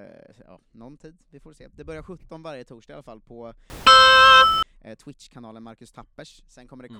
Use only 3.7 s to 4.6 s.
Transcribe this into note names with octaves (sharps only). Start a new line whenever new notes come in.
C5 E6